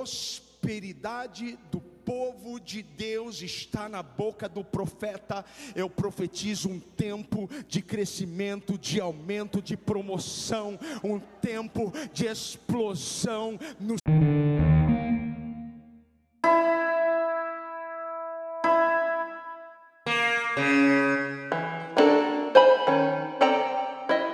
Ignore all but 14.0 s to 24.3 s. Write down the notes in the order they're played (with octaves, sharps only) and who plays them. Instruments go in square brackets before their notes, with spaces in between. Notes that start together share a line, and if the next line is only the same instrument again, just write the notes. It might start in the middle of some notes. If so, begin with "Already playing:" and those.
[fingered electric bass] D#3
D3
D#2
A#3
[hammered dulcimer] E4
E4
[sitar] A#3
C#3
[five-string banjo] E3
A#3 B3 D4 F#4 A4
C5 G#5 B5
D#3 C#4
C4 A4 D5 G5 A#5
E4 D#5